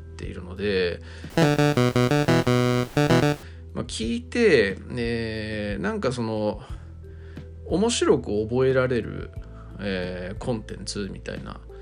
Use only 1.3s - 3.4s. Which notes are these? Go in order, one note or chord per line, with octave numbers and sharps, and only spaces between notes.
E3
D3
D3
B2
B2
D3
B2 E3
B2
D3
B2 E3
D3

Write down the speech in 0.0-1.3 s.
ているので、